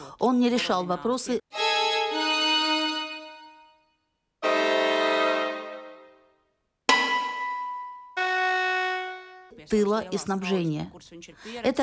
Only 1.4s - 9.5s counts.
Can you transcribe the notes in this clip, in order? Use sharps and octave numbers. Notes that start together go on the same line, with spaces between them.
G#4 A4 D#5 E6 G#6
D#4 D#6 F#6
G3 A3 D#4 C5 D#5
B5
F#4